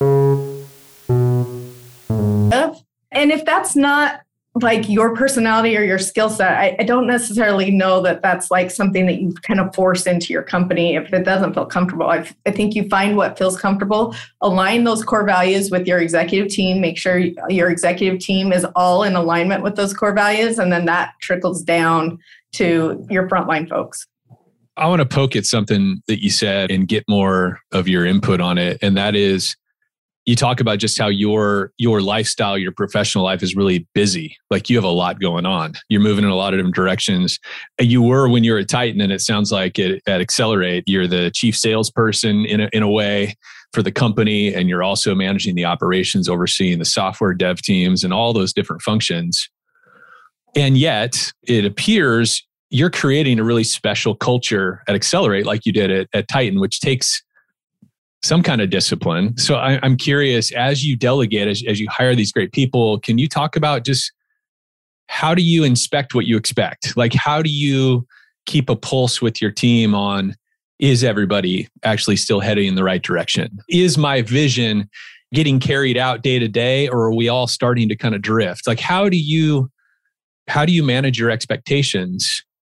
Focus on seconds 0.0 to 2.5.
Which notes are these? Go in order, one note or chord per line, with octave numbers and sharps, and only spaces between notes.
C#3
B2
A2
G#2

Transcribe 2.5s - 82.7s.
of. And if that's not like your personality or your skill set, I, I, don't necessarily know that that's like something that you kind of force into your company if it doesn't feel comfortable. I, I think you find what feels comfortable, align those core values with your executive team, make sure your executive team is all in alignment with those core values, and then that trickles down to your frontline folks. I want to poke at something that you said and get more of your input on it. And that is you talk about just how your your lifestyle your professional life is really busy. Like you have a lot going on. You're moving in a lot of different directions. You were when you were at titan and it sounds like it, at Xcelerate you're the chief salesperson in a, in a way for the company and you're also managing the operations overseeing the software dev teams and all those different functions. And yet it appears you're creating a really special culture at Xcelerate like you did at, at titan which takes some kind of discipline. So I, am curious, as you delegate, as, as you hire these great people, can you talk about just how do you inspect what you expect? Like, how do you keep a pulse with your team on is everybody actually still heading in the right direction? Is my vision getting carried out day to day or are we all starting to kind of drift like how do you how do you manage your expectations